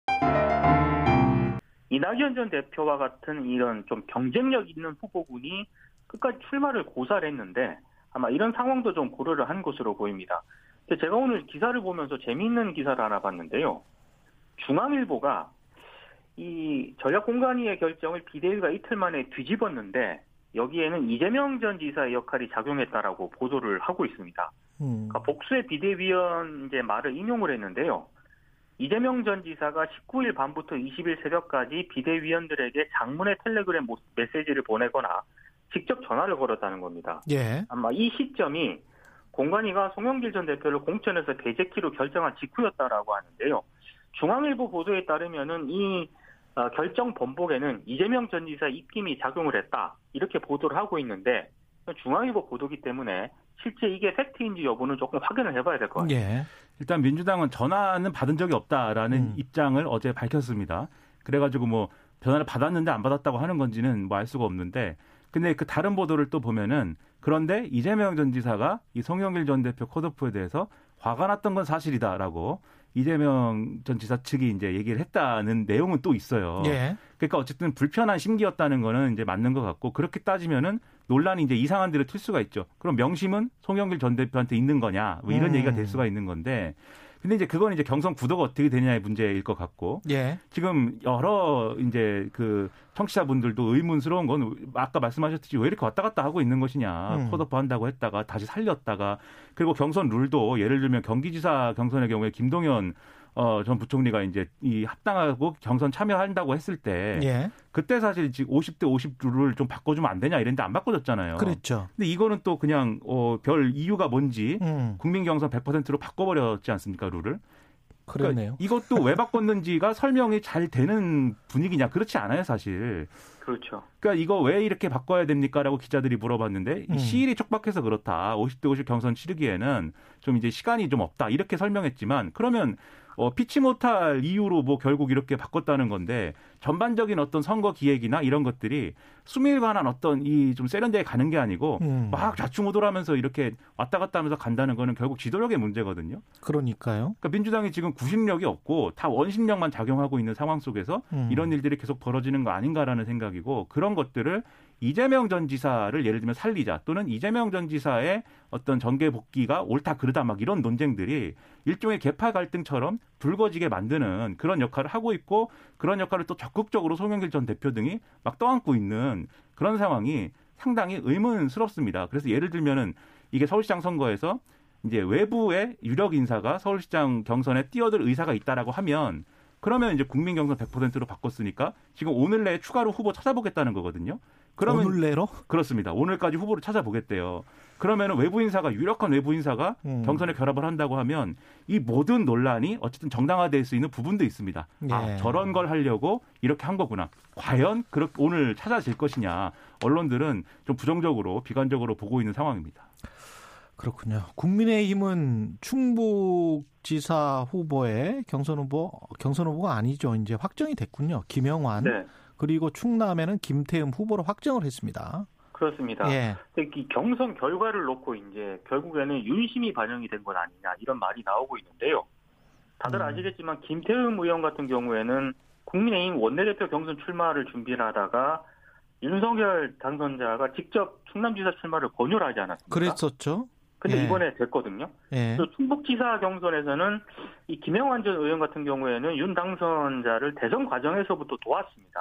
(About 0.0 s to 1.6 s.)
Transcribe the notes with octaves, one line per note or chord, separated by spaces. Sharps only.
G5
D2 D3 F5
D#5
F5
D#2 D3 F5
C2 A#2 G5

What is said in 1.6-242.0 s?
이낙연 전 대표와 같은 이런 좀 경쟁력 있는 후보군이 끝까지 출마를 고사를 했는데 아마 이런 상황도 좀 고려를 한 것으로 보입니다. 제가 오늘 기사를 보면서 재미있는 기사를 하나 봤는데요. 중앙일보가 이 전략 공간위의 결정을 비대위가 이틀 만에 뒤집었는데 여기에는 이재명 전 지사의 역할이 작용했다라고 보도를 하고 있습니다. 음. 그러니까 복수의 비대위원 이제 말을 인용을 했는데요. 이재명 전 지사가 19일 밤부터 20일 새벽까지 비대위원들에게 장문의 텔레그램 모- 메시지를 보내거나 직접 전화를 걸었다는 겁니다. 예. 아마 이 시점이 공관위가 송영길 전 대표를 공천에서 배제키로 결정한 직후였다라고 하는데요. 중앙일보 보도에 따르면은 이 어, 결정 번복에는 이재명 전 지사 입김이 작용을 했다 이렇게 보도를 하고 있는데 중앙일보 보도기 때문에 실제 이게 팩트인지 여부는 조금 확인을 해봐야 될 것 같아요. 예. 일단 민주당은 전화는 받은 적이 없다라는 음. 입장을 어제 밝혔습니다. 그래가지고 뭐 전화를 받았는데 안 받았다고 하는 건지는 뭐 알 수가 없는데 근데 그 다른 보도를 또 보면은 그런데 이재명 전 지사가 이 송영길 전 대표 컷오프에 대해서 화가 났던 건 사실이다라고 이재명 전 지사 측이 이제 얘기를 했다는 내용은 또 있어요. 예. 그러니까 어쨌든 불편한 심기였다는 거는 이제 맞는 것 같고 그렇게 따지면은 논란이 이제 이상한 데로 튈 수가 있죠. 그럼 명심은 송영길 전 대표한테 있는 거냐 뭐 이런 음. 얘기가 될 수가 있는 건데 근데 이제 그건 이제 경선 구도가 어떻게 되냐의 문제일 것 같고 예. 지금 여러 이제 그 청취자분들도 의문스러운 건 아까 말씀하셨듯이 왜 이렇게 왔다 갔다 하고 있는 것이냐 음. 컷오프 한다고 했다가 다시 살렸다가 그리고 경선 룰도 예를 들면 경기지사 경선의 경우에 김동연 어, 전 부총리가 이제 이 합당하고 경선 참여한다고 했을 때 예. 그때 사실 지금 50대 50 룰을 좀 바꿔주면 안 되냐 이랬는데 안 바꿔줬잖아요. 그랬죠. 근데 이거는 또 그냥 어, 별 이유가 뭔지 음. 국민 경선 100%로 바꿔버렸지 않습니까 룰을? 그러네요. 그러니까 이것도 왜 바꿨는지가 설명이 잘 되는 분위기냐 그렇지 않아요 사실. 그렇죠. 그러니까 이거 왜 이렇게 바꿔야 됩니까라고 기자들이 물어봤는데 음. 이 시일이 촉박해서 그렇다. 50대 50 경선 치르기에는 좀 이제 시간이 좀 없다. 이렇게 설명했지만 그러면 어 피치 못할 이유로 뭐 결국 이렇게 바꿨다는 건데 전반적인 어떤 선거 기획이나 이런 것들이 수밀 관한 어떤 이 좀 세련되게 가는 게 아니고 음. 막 좌충우돌하면서 이렇게 왔다 갔다 하면서 간다는 거는 결국 지도력의 문제거든요. 그러니까요. 그러니까 민주당이 지금 구심력이 없고 다 원심력만 작용하고 있는 상황 속에서 음. 이런 일들이 계속 벌어지는 거 아닌가라는 생각이고 그런 것들을 이재명 전 지사를 예를 들면 살리자 또는 이재명 전 지사의 어떤 정계 복귀가 옳다 그르다 막 이런 논쟁들이 일종의 개파 갈등처럼 불거지게 만드는 그런 역할을 하고 있고 그런 역할을 또 적극적으로 송영길 전 대표 등이 막 떠안고 있는 그런 상황이 상당히 의문스럽습니다. 그래서 예를 들면은 이게 서울시장 선거에서 이제 외부의 유력 인사가 서울시장 경선에 뛰어들 의사가 있다라고 하면 그러면 이제 국민 경선 100%로 바꿨으니까 지금 오늘 내에 추가로 후보 찾아보겠다는 거거든요. 그러면 오늘 내로 그렇습니다. 오늘까지 후보를 찾아보겠대요. 그러면은 외부 인사가 유력한 외부 인사가 음. 경선에 결합을 한다고 하면 이 모든 논란이 어쨌든 정당화될 수 있는 부분도 있습니다. 예. 아 저런 걸 하려고 이렇게 한 거구나. 과연 그렇게 오늘 찾아질 것이냐? 언론들은 좀 부정적으로 비관적으로 보고 있는 상황입니다. 그렇군요. 국민의힘은 충북지사 후보의 경선 후보 경선 후보가 아니죠. 이제 확정이 됐군요. 김영환 네. 그리고 충남에는 김태흠 후보로 확정을 했습니다. 그렇습니다. 예. 이 경선 결과를 놓고 이제 결국에는 윤심이 반영이 된 건 아니냐 이런 말이 나오고 있는데요. 다들 음. 아시겠지만 김태흠 의원 같은 경우에는 국민의힘 원내대표 경선 출마를 준비를 하다가 윤석열 당선자가 직접 충남지사 출마를 권유를 하지 않았습니까? 그랬었죠. 근데 예. 이번에 됐거든요. 예. 또 충북지사 경선에서는 이 김영환 전 의원 같은 경우에는 윤 당선자를 대선 과정에서부터 도왔습니다.